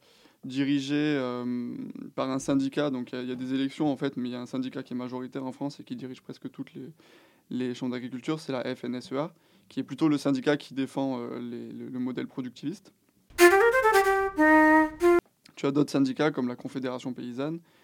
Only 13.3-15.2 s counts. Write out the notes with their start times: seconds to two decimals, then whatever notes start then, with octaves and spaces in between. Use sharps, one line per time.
13.39 F4
13.51 G4
13.61 A#4
13.72 C5
13.83 A4
13.93 G4
14.04 G4
14.37 D#4
15.01 F4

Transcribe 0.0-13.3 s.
dirigées par un syndicat. Donc il y, a des élections en fait, mais il y a un syndicat qui est majoritaire en France et qui dirige presque toutes les, les chambres d'agriculture, c'est la FNSEA, qui est plutôt le syndicat qui défend euh, le, modèle productiviste.